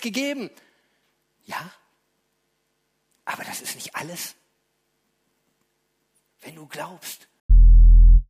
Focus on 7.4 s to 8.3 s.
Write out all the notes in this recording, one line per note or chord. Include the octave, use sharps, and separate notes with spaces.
E1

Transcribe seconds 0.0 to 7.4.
gegeben. Ja, aber das ist nicht alles. Wenn du glaubst,